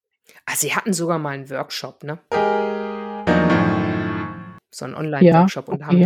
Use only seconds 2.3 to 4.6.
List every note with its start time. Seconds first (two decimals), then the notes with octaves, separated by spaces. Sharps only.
2.32 G#3 G4 G#4 A#4
3.27 E2 F3 F#3 A#3 D4 D#4
3.50 F#2 A2 D#3 F3